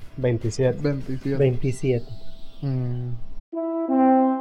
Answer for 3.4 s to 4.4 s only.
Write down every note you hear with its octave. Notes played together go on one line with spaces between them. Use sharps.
E4
C4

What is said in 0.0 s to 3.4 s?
27. 27. 27. Mm.